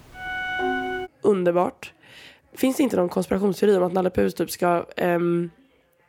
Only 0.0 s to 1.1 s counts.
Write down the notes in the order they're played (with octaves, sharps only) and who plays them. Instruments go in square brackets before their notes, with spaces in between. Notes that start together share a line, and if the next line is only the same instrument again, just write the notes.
[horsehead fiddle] F#5
[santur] C4 F#4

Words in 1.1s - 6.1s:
Underbart. Finns det inte någon konspirationsteori om att Nalle Puh typ ska um,